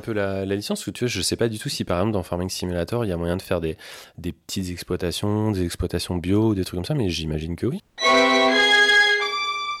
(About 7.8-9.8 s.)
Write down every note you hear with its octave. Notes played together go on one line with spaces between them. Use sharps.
C4 G4 B4 E5 C#6 B6
G#4 G#6 C7
D6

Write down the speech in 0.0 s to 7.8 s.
peu la, la licence? Ou tu vois, je sais pas du tout si par exemple dans Farming Simulator il y a moyen de faire des, des petites exploitations, des exploitations bio, des trucs comme ça, mais j'imine que oui.